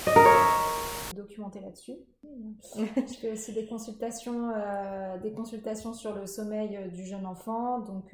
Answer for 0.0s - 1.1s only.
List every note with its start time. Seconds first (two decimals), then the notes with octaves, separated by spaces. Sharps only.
0.07 D#5
0.16 A#4
0.25 C#5
0.34 E5